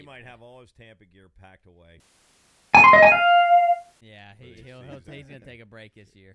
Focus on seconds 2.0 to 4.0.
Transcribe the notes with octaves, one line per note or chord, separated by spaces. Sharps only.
G#5
C6
D#5
G#5
F5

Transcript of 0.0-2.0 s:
might have all his Tampa gear packed away.